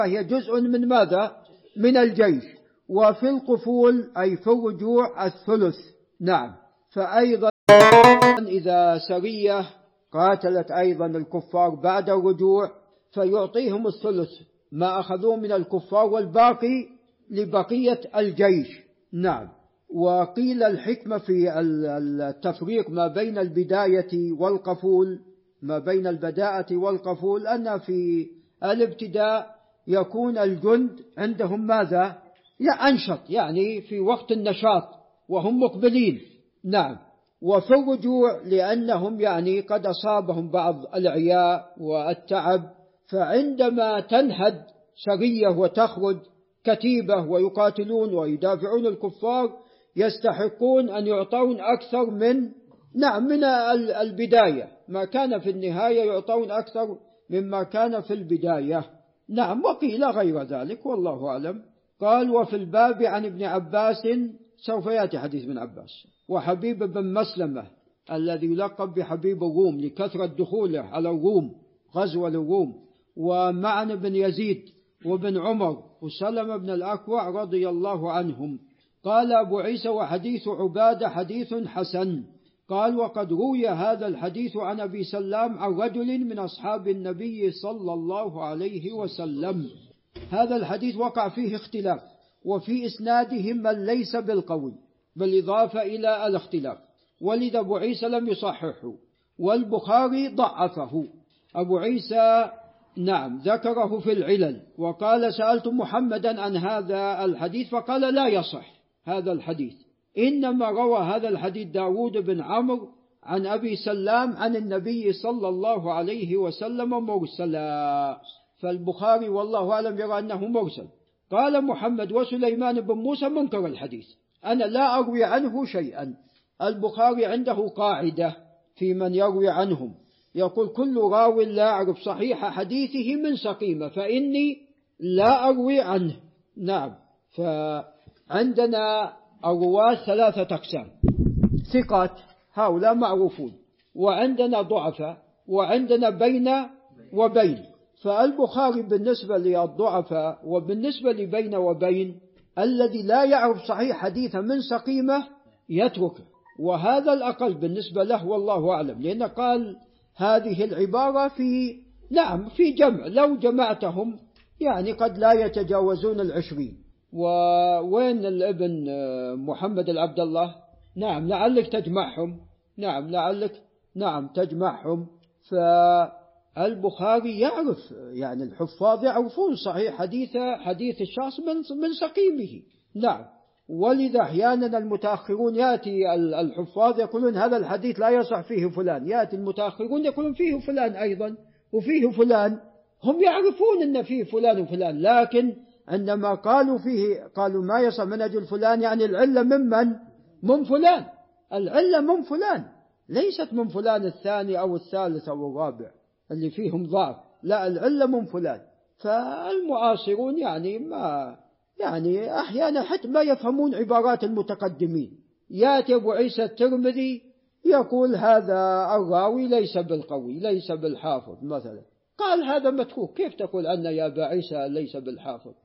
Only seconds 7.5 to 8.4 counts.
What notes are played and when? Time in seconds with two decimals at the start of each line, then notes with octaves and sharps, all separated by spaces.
7.69 G#3
7.80 A3
7.92 A#3
8.04 B3
8.22 B3